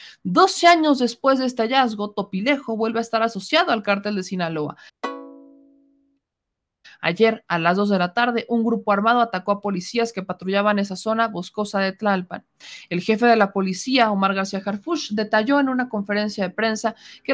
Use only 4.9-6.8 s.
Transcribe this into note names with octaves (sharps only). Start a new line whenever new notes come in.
C#4 E4 B4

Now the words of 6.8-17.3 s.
Ayer, a las 2 de la tarde, un grupo armado atacó a policías que patrullaban esa zona boscosa de Tlalpan. El jefe de la policía, Omar García Harfush, detalló en una conferencia de prensa que